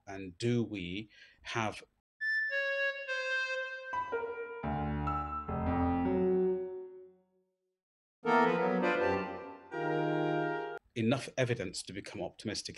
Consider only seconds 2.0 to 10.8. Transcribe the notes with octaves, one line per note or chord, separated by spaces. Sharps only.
A6
C#5
C5
B5
A#4
D2
E6
F1
F2
F#3
E3 A#3 B3 A4 A#4
F3 B4
F#3 B3
D4 F4 B4 C5 D5
F#2 G4 A5
D#3 F4 G4 G#4 A#4